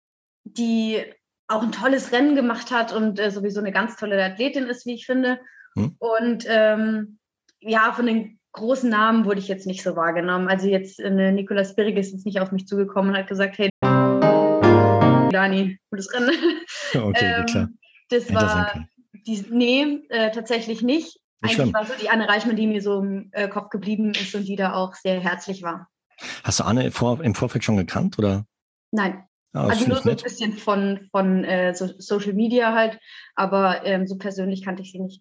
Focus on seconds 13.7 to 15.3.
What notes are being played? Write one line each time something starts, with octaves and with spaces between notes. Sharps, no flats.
C3 G3 C4
D#3 G#3 D#4
G#2 G3 A#3 F4
C3 D#3 A#3